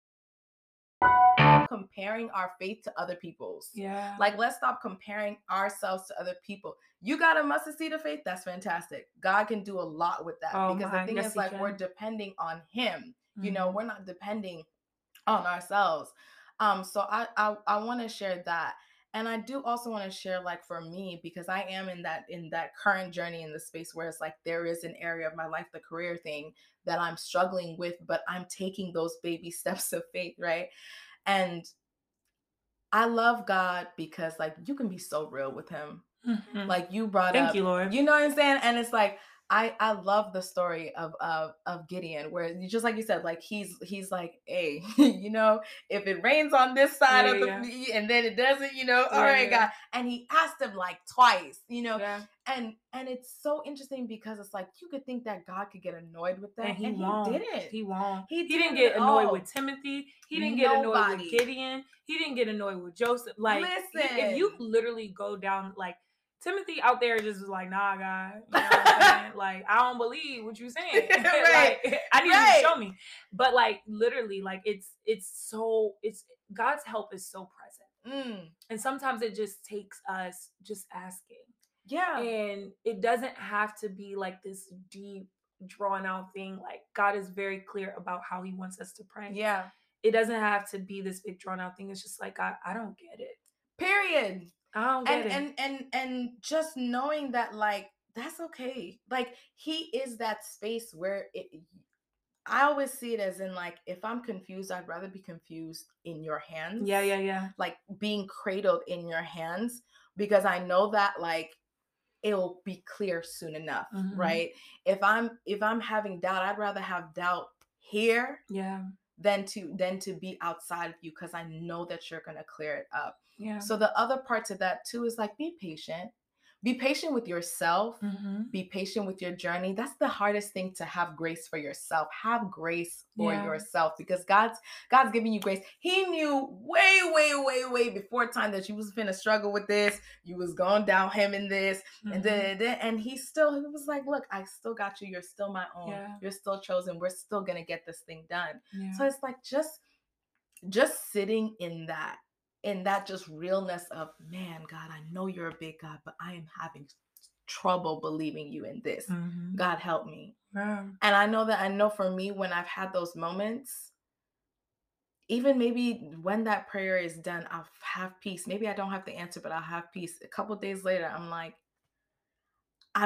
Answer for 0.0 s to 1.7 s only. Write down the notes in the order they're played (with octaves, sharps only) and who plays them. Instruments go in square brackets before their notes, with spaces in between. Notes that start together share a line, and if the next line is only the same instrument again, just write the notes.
[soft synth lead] F#5 [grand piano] B5 F#6
[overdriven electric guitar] D2 [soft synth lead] A5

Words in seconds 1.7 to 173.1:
comparing our faith to other people's. Yeah. like let's stop comparing ourselves to other people. You got a mustard seed of faith? That's fantastic. God can do a lot with that Oh because my, the thing yes, is like we're depending on him. You know Mhm. we're not depending on ourselves. Um so i i, I want to share that and i do also want to share like for me because i am in that in that current journey in the space where it's like there is an area of my life the career thing that i'm struggling with but i'm taking those baby steps of faith right and i love god because like you can be so real with him Mhm. like you brought Thank up you, Lord. you know what I'm saying? And it's like I I love the story of of of Gideon where you just like you said like he's he's like hey you know if it rains on this side of the Yeah, and then it doesn't you know all Yeah, right yeah. God and he asked him like twice you know yeah. and and it's so interesting because it's like you could think that God could get annoyed with that And he won't. didn't He won't. He He, didn't didn't get annoyed all. with Timothy. He didn't get annoyed with Gideon. He didn't get annoyed with Joseph. Like, he- if you literally go down, like, Timothy out there just was like, nah, God. You know saying? like, I don't believe what you're saying. Right. like, I need Right. you to show me. But like literally, like it's it's so it's God's help is so present. Mm, And sometimes it just takes us just asking. yeah And it doesn't have to be like this deep, drawn out thing. Like God is very clear about how He wants us to pray. yeah It doesn't have to be this big, drawn out thing. It's just like, God, I don't get it. period I don't get and it. and and and just knowing that like that's okay like he is that space where it i always see it as in like if i'm confused i'd rather be confused in your hands yeah, yeah, yeah. like being cradled in your hands because i know that like it'll be clear soon enough Mhm. right if i'm if i'm having doubt i'd rather have doubt here Yeah. than to than to be outside of you because i know that you're gonna clear it up Yeah. so the other part to that too is like be patient. Be patient with yourself. Mhm. Be patient with your journey. That's the hardest thing to have grace for yourself. Have grace for Yeah. yourself because God's God's giving you grace. He knew way, way, way, way before time that you was gonna struggle with this. You was going down him in this, and Mhm. then then- and he still he was like, look, I still got you. You're still my own. Yeah. You're still chosen. We're still gonna get this thing done. Yeah. So it's like just just sitting in that, in that just realness of, man, God, I know you're a big God, but I am having trouble believing you in this. Mhm. God help me. Yeah. And I know that I know for me when I've had those moments, even maybe when that prayer is done, I'll have peace. Maybe I don't have the answer, but I'll have peace. A couple days later, I'm like, I